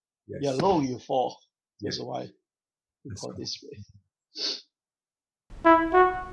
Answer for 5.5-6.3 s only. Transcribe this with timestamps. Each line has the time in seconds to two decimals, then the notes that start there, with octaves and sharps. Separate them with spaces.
5.65 E4
5.93 F#4